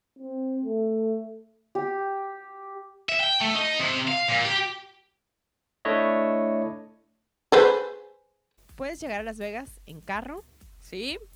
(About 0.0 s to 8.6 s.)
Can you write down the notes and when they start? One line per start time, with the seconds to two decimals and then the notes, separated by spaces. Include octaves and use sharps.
0.19 C4
0.65 A3
1.75 G4
3.09 E5
3.20 G5
3.40 A3
3.54 D#4
3.79 C3
4.08 F5
4.28 A#2
4.45 G4
5.85 A3 D4 E4 C#5 D#5 E5
7.52 G#4 B4 C5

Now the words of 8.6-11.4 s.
puedes llegar a Las Vegas en carro, Sí,